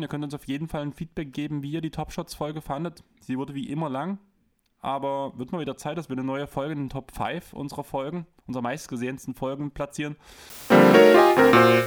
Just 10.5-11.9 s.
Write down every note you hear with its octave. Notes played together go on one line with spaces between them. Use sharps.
D3 F3 G3 A#3 C4
A3 D#4 F#4 A#4 C#5
F4 G4 D#5 G#5
D2 C4 A#4
A#2 F#4 C5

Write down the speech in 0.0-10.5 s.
Ihr könnt uns auf jeden Fall ein Feedback geben, wie ihr die Top Shots Folge fandet. Sie wurde wie immer lang, aber wird mal wieder Zeit, dass wir eine neue Folge in den Top 5 unserer Folgen, unserer meistgesehensten Folgen platzieren.